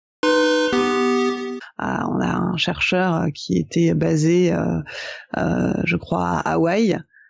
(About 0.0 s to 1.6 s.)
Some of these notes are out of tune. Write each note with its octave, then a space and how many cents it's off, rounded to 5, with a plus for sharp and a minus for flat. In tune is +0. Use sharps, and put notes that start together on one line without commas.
D#4 -20 B4 +0 C6 +0
B3 +0 G4 +0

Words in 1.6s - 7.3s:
on a un chercheur qui était basé, je crois, à Hawaï.